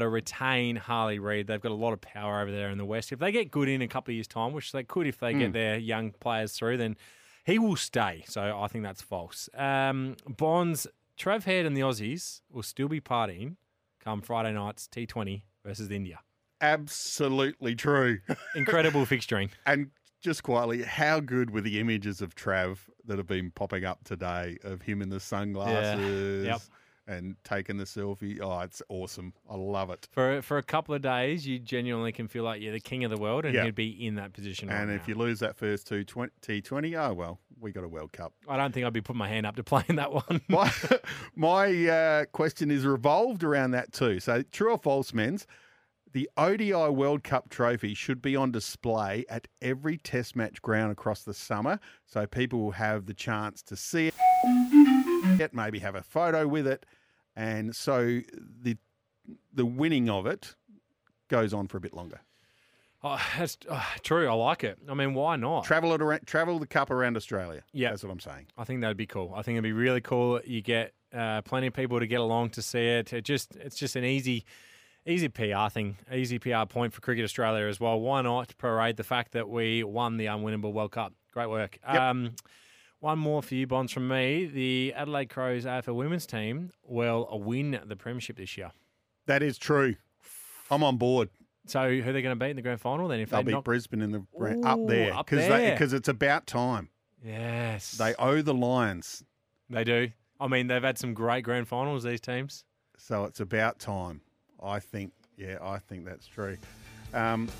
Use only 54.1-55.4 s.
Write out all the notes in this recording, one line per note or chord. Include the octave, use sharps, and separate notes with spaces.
F#5
B3
D4
C4
F4
F#3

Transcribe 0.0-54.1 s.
to retain Harley Reid. They've got a lot of power over there in the West. If they get good in a couple of years' time, which they could if they Hmm. get their young players through, then he will stay. So I think that's false. Um, Bonds, Trav Head, and the Aussies will still be partying come Friday night's T20 versus India. Absolutely true. Incredible fixturing. And just quietly, how good were the images of Trav that have been popping up today of him in the sunglasses Yep. And taking the selfie? Oh, it's awesome. I love it. For for a couple of days, you genuinely can feel like you're the king of the world, and Yeah. he'd be in that position. And right if now. you lose that first two T20, oh, well, we got a World Cup. I don't think I'd be putting my hand up to play in that one. My, my uh, question is revolved around that too. So, true or false, Menz? The ODI World Cup trophy should be on display at every test match ground across the summer so people will have the chance to see